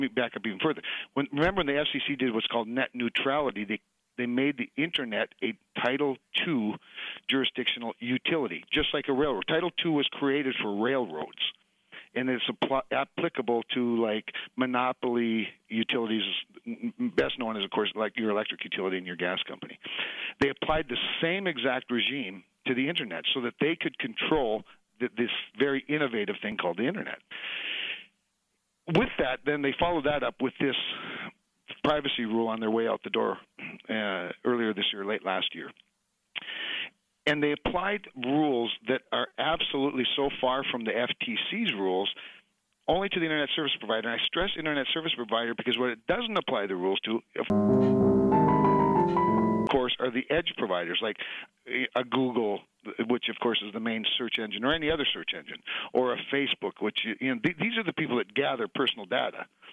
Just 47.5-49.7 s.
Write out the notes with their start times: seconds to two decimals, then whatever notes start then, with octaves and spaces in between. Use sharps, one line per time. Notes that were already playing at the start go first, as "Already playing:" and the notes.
Already playing: G#2 G3
47.68 C3
48.01 C2
48.32 D#3 A5
48.48 B5
48.63 G3 B5
48.79 A#5
48.95 F3 A5
49.16 B5
49.27 A2
49.38 B5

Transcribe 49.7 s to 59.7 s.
course, are the edge providers like a Google, which of course is the main search engine, or any other search engine, or a Facebook, which you know th- these are the people that gather personal data.